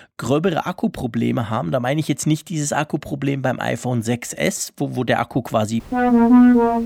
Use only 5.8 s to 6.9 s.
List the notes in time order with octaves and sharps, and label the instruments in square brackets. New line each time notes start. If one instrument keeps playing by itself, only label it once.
[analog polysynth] B3
A#3
B3
A#3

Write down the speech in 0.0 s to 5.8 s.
gröbere Akkuprobleme haben. Da meine ich jetzt nicht dieses Akkuproblem beim iPhone 6S, wo, wo der Akku quasi